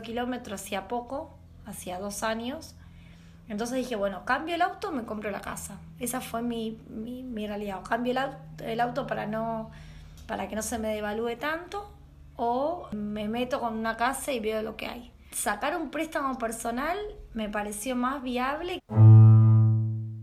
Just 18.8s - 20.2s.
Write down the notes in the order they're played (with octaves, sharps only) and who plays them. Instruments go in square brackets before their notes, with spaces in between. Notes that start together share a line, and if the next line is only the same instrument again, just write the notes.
[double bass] A2